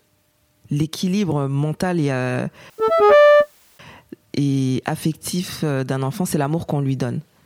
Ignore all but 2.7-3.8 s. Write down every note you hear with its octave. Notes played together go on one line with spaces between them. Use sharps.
A4
E5
G#4
D5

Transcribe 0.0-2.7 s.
l'équilibre mental et,